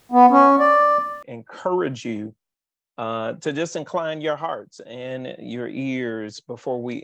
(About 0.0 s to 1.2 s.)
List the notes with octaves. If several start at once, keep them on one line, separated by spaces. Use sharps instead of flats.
B3
C#4
D5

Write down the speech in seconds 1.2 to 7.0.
encourage you uh, to just incline your hearts and your ears before we